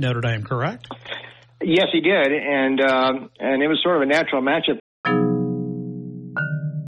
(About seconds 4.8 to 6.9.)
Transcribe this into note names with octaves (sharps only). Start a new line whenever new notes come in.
C3 F3 F#3 B3 D#4 G#4
D3 D#3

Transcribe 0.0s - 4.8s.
Notre Dame, correct? Yes, he did, and um, and it was sort of a natural matchup.